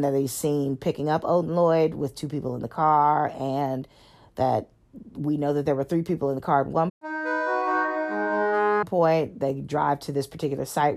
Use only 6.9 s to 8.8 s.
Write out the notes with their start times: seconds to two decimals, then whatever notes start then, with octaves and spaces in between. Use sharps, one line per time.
7.03 D#4
7.25 B4
7.46 F#4
7.66 D#4
7.88 D#4
8.09 G#3
8.30 G#3
8.52 G#4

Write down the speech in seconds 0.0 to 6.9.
that he's seen picking up Odin Lloyd with two people in the car, and that we know that there were three people in the car at one